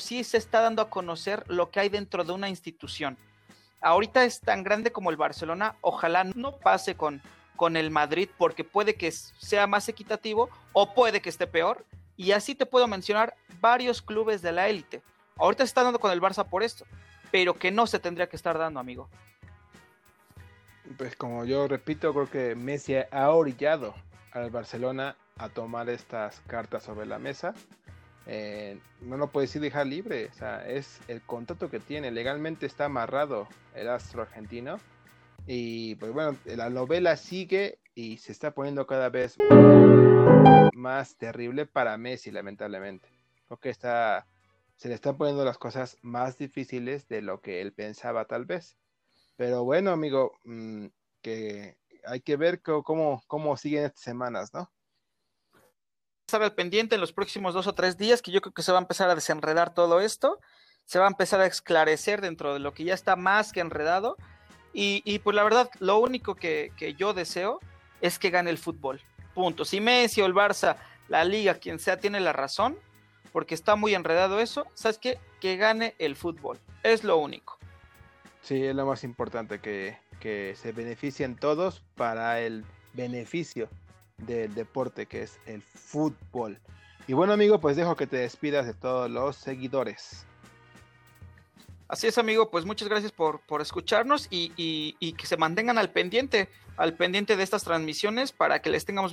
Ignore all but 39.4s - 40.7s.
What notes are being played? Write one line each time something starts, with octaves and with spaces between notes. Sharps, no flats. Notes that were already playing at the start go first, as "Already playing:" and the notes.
Already playing: G#4
B2 G#3 D4
D#3 G#3 C4 B4
G5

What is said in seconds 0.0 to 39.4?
sí se está dando a conocer lo que hay dentro de una institución ahorita es tan grande como el Barcelona, ojalá no pase con, con el Madrid porque puede que sea más equitativo o puede que esté peor. Y así te puedo mencionar varios clubes de la élite. Ahorita se está dando con el Barça por esto, pero que no se tendría que estar dando, amigo. Pues como yo repito, creo que Messi ha orillado al Barcelona a tomar estas cartas sobre la mesa eh, no lo puedes dejar libre. O sea, es el contrato que tiene. Legalmente está amarrado el astro argentino. Y pues bueno, la novela sigue y se está poniendo cada vez